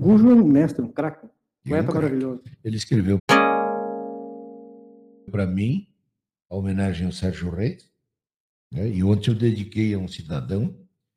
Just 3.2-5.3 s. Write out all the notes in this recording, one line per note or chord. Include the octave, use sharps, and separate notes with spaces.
G#3 A#3 C#4 D5 D#5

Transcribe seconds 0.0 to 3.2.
Gujo é um mestre, um craque. E Poeta um maravilhoso. Ele escreveu